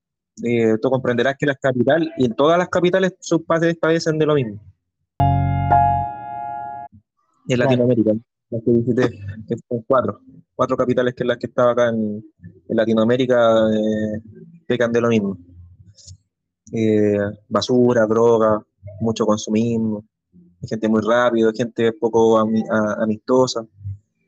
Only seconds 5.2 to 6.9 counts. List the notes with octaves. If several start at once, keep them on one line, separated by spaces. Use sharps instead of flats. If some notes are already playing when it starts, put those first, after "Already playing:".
Already playing: F#1 F#2 C#3 F5 G#5
F5 G#5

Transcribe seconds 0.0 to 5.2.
eh, tú comprenderás que las capitales, y en todas las capitales sus padres padecen de lo mismo.